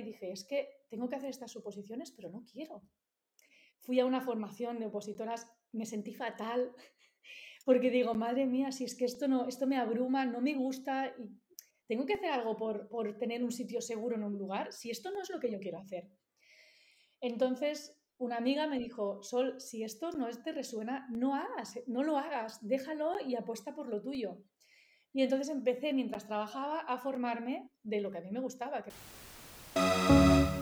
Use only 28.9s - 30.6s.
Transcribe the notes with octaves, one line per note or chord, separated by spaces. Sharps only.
F#2 E5 D#6
D2 C#4